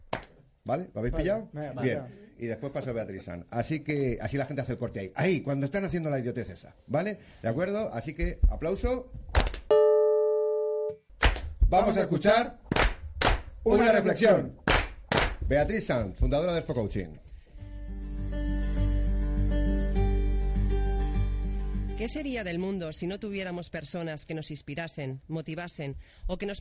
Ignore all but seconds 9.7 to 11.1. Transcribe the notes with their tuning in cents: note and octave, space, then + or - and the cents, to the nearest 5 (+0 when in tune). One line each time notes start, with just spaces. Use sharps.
A4 -40 D5 +20